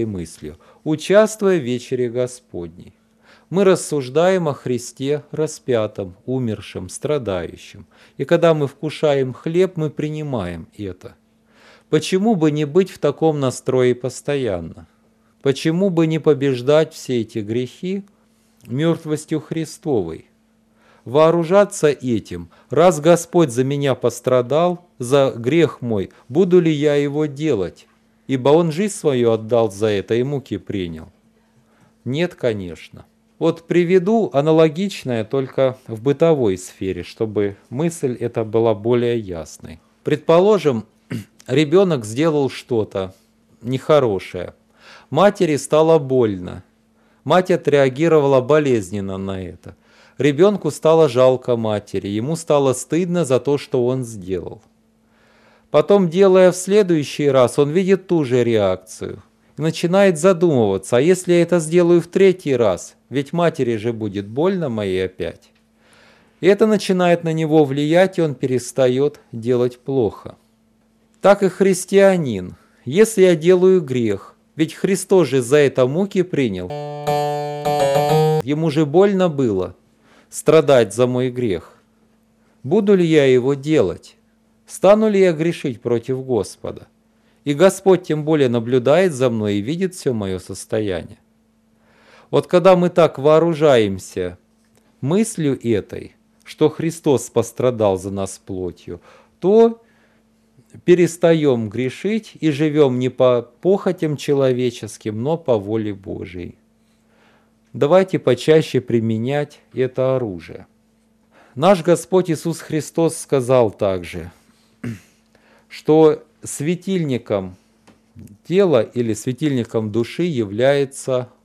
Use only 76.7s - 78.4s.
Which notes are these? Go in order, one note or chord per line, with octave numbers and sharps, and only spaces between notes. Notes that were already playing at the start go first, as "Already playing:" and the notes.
Already playing: D3
D3
D3
C#3
D3
D#3